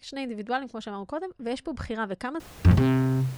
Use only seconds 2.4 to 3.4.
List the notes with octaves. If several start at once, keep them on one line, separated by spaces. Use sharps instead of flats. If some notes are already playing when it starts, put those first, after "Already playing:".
F2
A#2
C3